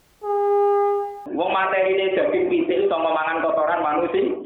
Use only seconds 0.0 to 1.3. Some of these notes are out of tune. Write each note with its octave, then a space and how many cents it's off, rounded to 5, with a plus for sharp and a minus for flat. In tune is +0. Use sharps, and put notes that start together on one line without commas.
G#4 -40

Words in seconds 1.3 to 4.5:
Wong materi ini daging pitik sama mangan kotoran manusia.